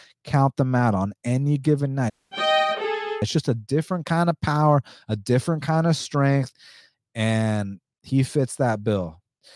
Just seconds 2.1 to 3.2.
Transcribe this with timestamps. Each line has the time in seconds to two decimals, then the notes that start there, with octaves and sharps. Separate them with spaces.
2.34 D#5 G5
2.79 G#4 A4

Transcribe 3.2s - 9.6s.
It's just a different kind of power, a different kind of strength, and he fits that bill.